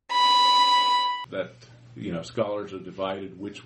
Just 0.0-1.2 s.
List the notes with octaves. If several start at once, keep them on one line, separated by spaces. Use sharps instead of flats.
B5